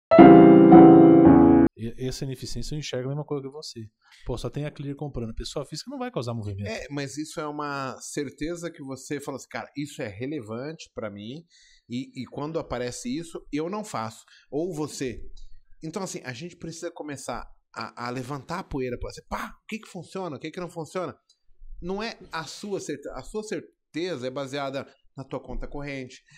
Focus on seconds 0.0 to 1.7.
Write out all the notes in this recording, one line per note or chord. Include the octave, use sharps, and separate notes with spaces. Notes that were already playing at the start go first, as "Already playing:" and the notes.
E5
C#3 E3 G3 C4 E4 F5
C#3 E3 G3 C4 E4 F#5
E2 C#3 E3